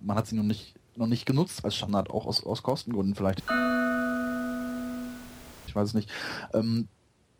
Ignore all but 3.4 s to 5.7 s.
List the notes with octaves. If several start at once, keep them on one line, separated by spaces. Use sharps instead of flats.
B3 E5 D#6 F#6